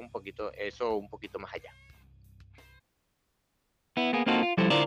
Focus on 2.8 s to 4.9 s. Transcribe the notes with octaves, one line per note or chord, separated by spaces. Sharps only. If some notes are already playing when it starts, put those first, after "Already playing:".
B3 E4
A#3 B3 G#4
A#3 C4 D#4 F4 F#4 A4
F4
F3 G3 E4 A4 C5
D3 E4 F4 A#4 C5 D5